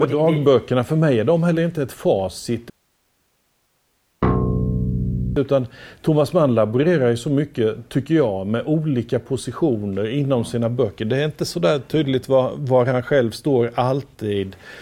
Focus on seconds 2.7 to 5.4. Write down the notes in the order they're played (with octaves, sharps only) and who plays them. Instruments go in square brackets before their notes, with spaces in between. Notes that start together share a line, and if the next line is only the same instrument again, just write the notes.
[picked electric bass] F#1 B1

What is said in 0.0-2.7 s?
med dagböckerna, för mig är de heller inte ett facit